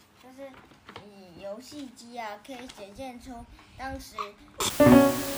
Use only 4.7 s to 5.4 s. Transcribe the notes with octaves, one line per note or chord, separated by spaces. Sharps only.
D4
B2
C#4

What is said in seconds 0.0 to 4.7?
就是以游戏机啊，可以显现出当时